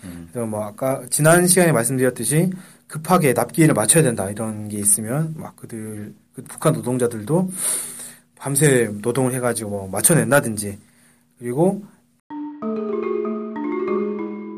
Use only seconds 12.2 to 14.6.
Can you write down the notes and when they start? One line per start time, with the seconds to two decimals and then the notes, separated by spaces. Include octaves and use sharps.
12.30 D4
12.62 A3 A4
12.76 G#4
12.89 F4 G4
13.03 F#4 G#4
13.25 A3
13.56 D4
13.64 F4
13.72 F#4
13.80 G4
13.88 G#3 F#4 G#4
14.19 E4